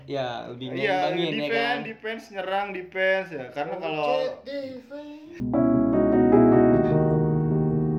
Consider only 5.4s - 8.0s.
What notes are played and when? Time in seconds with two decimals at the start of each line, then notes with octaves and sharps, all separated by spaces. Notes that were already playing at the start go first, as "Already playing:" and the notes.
Already playing: C#2 B2
5.53 B2 C#4 E4
5.73 C#2
5.93 C#2 D#4 F#4
6.12 B2 D#4 F#4
6.32 B2 E4 G#4
6.52 C#2 D#4 F#4
6.72 D#2
6.91 D#3
7.11 D#3
7.31 D#2
7.50 D#2
7.71 D#3